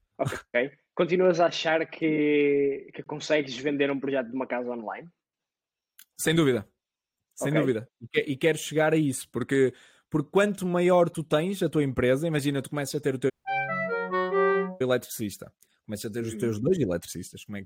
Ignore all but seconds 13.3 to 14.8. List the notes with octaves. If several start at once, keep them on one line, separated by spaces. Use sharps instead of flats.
C#3 G5
F#3 E5
F#3 A#4
F#3 F#4
F#3 G4
F#3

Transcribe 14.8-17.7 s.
eletricista começas a ter os teus dois eletricistas,